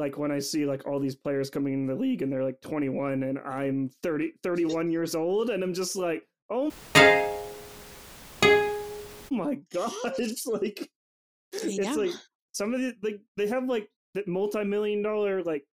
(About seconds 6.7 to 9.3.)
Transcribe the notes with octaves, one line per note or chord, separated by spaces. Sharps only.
D#4 G#4 C5 F5
G#4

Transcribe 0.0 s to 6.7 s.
like when I see like all these players coming in the league and they're like 21 and I'm 30 31 years old and I'm just like oh